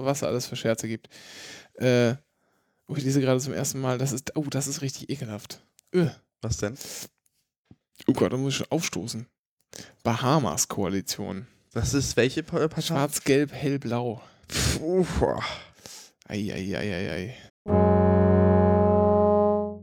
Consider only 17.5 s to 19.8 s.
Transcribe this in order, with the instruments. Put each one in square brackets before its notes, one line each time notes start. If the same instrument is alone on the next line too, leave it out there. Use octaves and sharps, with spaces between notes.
[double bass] F#2 [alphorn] G#3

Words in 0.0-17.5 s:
was da alles für Scherze gibt. Äh, oh, ich lese gerade zum ersten Mal, das ist, oh, das ist richtig ekelhaft. Öh. Was denn? Oh Gott, da muss ich schon aufstoßen. Bahamas-Koalition. Das ist welche Pa- Partei? Schwarz, Gelb, Hellblau. Puh, boah. Eieieiei.